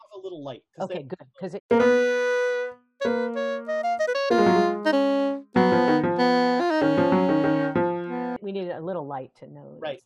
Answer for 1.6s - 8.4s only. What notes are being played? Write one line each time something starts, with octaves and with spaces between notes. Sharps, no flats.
A#3 A#4
B3 B4
C#5
A#3 B4
C#5
D#5
F5
D#5
B4
C#5
A#3 F4
G#3
F#3
G#3
D#4
C#4
F#3 B3
F3
D#3
F3
B3
F4
D#4
D#3 C#4
F3
F#3
D#3
D#3
F3
B3